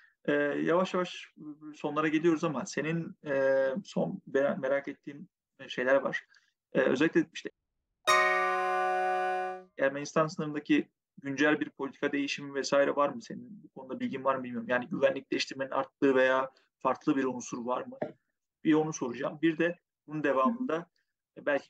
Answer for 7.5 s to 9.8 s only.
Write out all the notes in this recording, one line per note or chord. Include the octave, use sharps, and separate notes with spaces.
F#3 D#5 F#5 C6 D6 D#6 A#6 C#7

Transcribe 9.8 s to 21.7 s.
Ermenistan sınırındaki güncel bir politika değişimi vesaire var mı senin? Bu konuda bilgin var mı bilmiyorum. Yani güvenlikleştirmenin arttığı veya farklı bir unsur var mı? Bir onu soracağım. Bir de bunun devamında belki